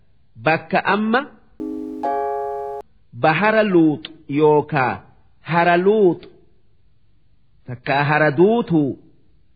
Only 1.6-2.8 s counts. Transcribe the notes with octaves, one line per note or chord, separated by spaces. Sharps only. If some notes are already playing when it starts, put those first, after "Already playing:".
Already playing: C4 D#4 G#4
G#4 C#5 F5 G#5